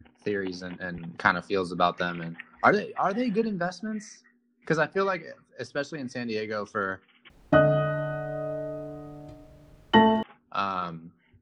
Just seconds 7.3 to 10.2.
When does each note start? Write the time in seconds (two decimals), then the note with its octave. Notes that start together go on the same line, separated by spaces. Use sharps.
7.52 D3 D#5 D#6 F#6
9.93 A3 A5 A#6 F#7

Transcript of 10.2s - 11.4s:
um,